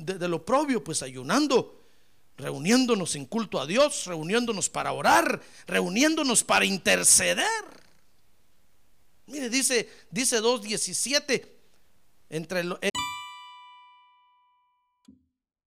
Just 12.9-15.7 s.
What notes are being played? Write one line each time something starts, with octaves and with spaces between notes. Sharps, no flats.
B5 D6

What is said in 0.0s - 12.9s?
De, lo propio? Pues ayunando reuniéndonos en culto a Dios, reuniéndonos para orar, reuniéndonos para interceder. Mire, dice, dice 2.17, entre